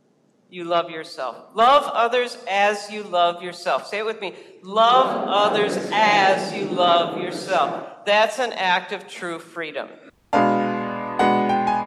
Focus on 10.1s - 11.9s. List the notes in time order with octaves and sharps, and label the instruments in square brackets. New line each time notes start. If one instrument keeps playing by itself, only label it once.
[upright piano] B2 G#3 B3 D4 [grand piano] F5
[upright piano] B2 G#3 B3 D4 [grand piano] F#5
[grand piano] G5
G#5